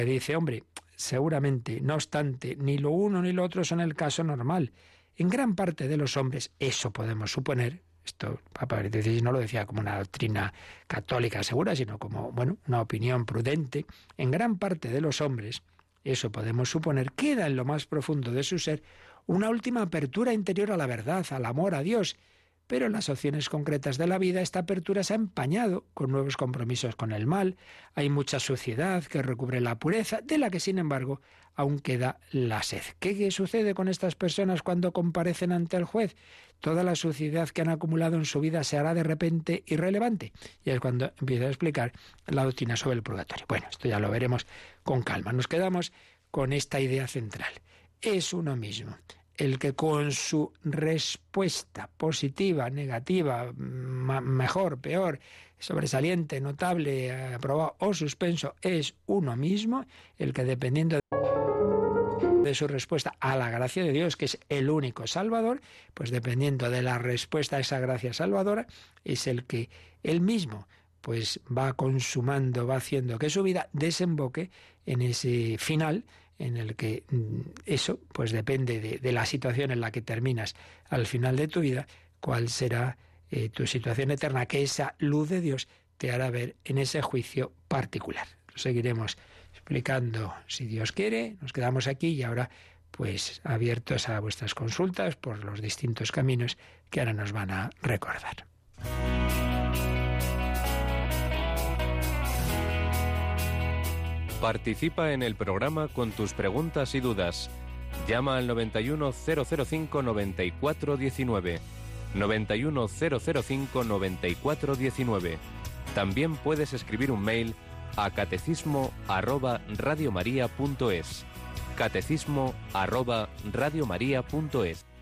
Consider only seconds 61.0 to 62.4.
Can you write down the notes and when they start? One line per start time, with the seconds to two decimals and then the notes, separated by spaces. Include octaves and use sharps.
61.12 D3 C#5
61.23 C#5
61.36 D3 A4
61.47 G#4
61.60 G3 G#4
61.71 A4
61.83 D3 A#4
61.96 A#4
62.07 G3
62.23 F4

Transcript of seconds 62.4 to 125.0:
de su respuesta a la gracia de Dios, que es el único salvador, pues dependiendo de la respuesta a esa gracia salvadora, es el que él mismo pues va consumando, va haciendo que su vida desemboque en ese final en el que mm, eso pues depende de, la situación en la que terminas al final de tu vida, cuál será eh, tu situación eterna, que esa luz de Dios te hará ver en ese juicio particular. Seguiremos explicando si Dios quiere. Nos quedamos aquí y ahora pues abiertos a vuestras consultas por los distintos caminos que ahora nos van a recordar. Participa en el programa con tus preguntas y dudas. Llama al 91005 9419. 91005 9419. También puedes escribir un mail a catecismo arroba radiomaria.es. Catecismo arroba radiomaria.es.